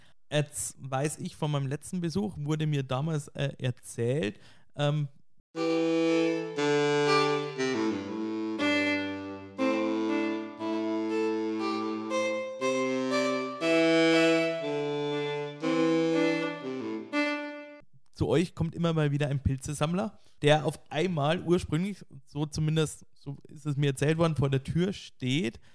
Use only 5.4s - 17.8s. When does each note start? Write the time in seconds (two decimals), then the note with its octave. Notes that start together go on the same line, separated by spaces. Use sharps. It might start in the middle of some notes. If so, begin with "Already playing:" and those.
5.56 E3 G4
6.07 A4
6.58 D3
7.07 G4
7.58 C3
7.75 A2
7.91 G2
8.09 A2
8.58 G2 D4
9.59 A2 C4
10.09 D4
10.60 A2 E4
11.10 A4
11.60 G4
12.11 C5
12.61 C3 C5
13.12 D5
13.61 E3 E5
14.11 E5
14.62 D3
15.13 D4
15.62 E3 C4
16.13 D4
16.63 C3
16.81 A2
17.13 D4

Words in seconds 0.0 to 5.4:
Jetzt weiß ich von meinem letzten Besuch, wurde mir damals äh, erzählt, ähm,